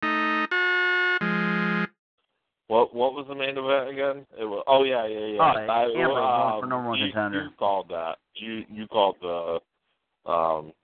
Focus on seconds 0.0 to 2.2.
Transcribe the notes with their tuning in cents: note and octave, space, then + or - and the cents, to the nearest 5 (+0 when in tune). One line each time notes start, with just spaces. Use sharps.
A3 +0 D#4 +0
F#4 -35 A5 +0
F3 -5 G#3 +0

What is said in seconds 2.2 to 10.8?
what what was the main event again? It was oh yeah yeah yeah. Oh, I, Ambrose going for um, number one you, contender. You called that. You you called the um